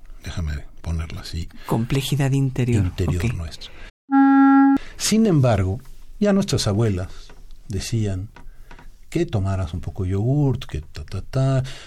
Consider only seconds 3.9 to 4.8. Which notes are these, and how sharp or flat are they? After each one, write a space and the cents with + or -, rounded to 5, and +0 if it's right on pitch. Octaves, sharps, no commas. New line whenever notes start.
C#4 -25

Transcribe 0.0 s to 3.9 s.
Déjame ponerla así. Complejidad interior. Interior nuestra.